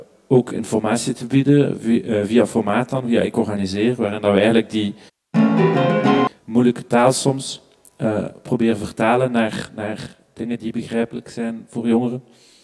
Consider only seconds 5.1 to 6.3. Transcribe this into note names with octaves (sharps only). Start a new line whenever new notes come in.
E3 A3 A#3 C#4
F#4 G4 B4
E2 C#3 F4 C5
G#3
B2 C#4 G#4 F#5 C6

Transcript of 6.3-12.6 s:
moeilijke taal soms proberen vertalen naar, naar dingen die begrijpelijk zijn voor jongeren.